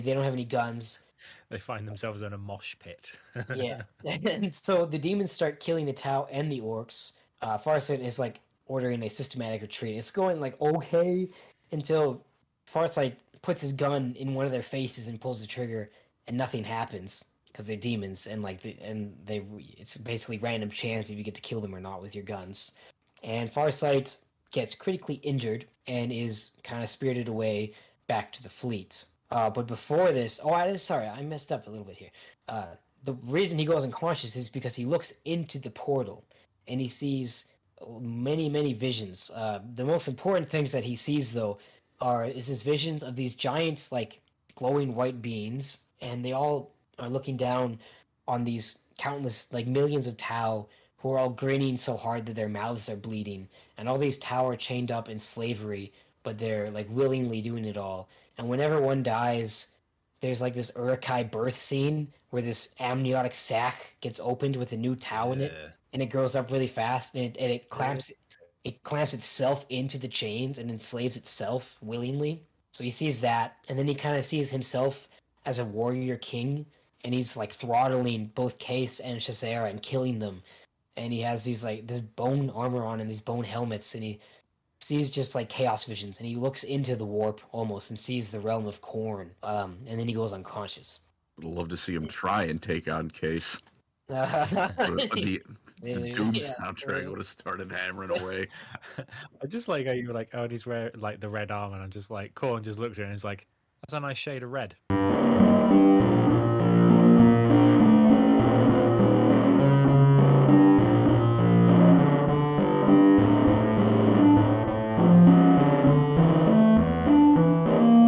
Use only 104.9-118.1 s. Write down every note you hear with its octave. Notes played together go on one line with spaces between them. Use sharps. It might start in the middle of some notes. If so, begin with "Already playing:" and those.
Already playing: G2
A#3
G3
D4
A#2
A#2
F3
A#3
A#2
D4
A3
C#4
A#2
A#2
G3
C#4
C#3
C#3
G3
D4
A#2
A#2
F3
C#4
D3
D3
G3
D4
A2
A2
G3
D4
A2
A2
F3
C#4
D3
D3
E3
A3
E2
D4
E3
A#3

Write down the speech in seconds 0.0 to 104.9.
They don't have any guns. They find themselves in a mosh pit. yeah, and so the demons start killing the Tau and the orks. Uh, Farsight is like ordering a systematic retreat. It's going like okay until Farsight puts his gun in one of their faces and pulls the trigger, and nothing happens because they're demons and like the, and they it's basically random chance if you get to kill them or not with your guns. And Farsight gets critically injured and is kind of spirited away back to the fleet. Uh, but before this, oh, I sorry, I messed up a little bit here. Uh, the reason he goes unconscious is because he looks into the portal and he sees many, many visions. Uh, the most important things that he sees, though, are is his visions of these giant, like glowing white beings, and they all are looking down on these countless, like millions of Tau who are all grinning so hard that their mouths are bleeding, and all these Tau are chained up in slavery, but they're like willingly doing it all. And whenever one dies, there's like this Uruk-hai birth scene where this amniotic sac gets opened with a new Tau in it, and it grows up really fast, and it, and it clamps it clamps itself into the chains and enslaves itself willingly. So he sees that, and then he kind of sees himself as a warrior king, and he's like throttling both Kais and Shasera and killing them. And he has these like this bone armor on and these bone helmets, and he sees just like chaos visions, and he looks into the warp almost and sees the realm of Khorne. Um, and then he goes unconscious. I'd love to see him try and take on Kais. the, the Doom soundtrack would have started hammering away. I just like how you were like, oh, and he's wearing like the red armor, and I'm just like, Khorne just looks at it and he's like, that's a nice shade of red.